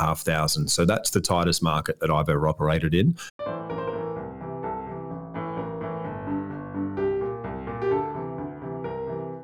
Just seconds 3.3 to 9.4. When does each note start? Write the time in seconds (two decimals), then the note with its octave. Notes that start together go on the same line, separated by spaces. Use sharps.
3.39 D5
3.46 A2 E3 C5
3.70 A1 A#4
3.78 C5
3.87 A#4
3.93 A2 E3
4.16 C2
4.41 C3 E3
4.63 C2 A4
4.86 C3 E3
5.11 A1
5.34 A2 E3
5.56 A1 A#4
5.81 A2 E3
6.04 G1
6.27 G2 D3
6.50 G1
6.74 G2 D3
6.97 C2 G4
7.21 A#2
7.44 C2
7.67 A#2
7.82 G4
7.91 D2 A4
8.15 C3 E3
8.38 D2
8.62 C3 E3
8.84 C2 A#4
9.07 C3 E3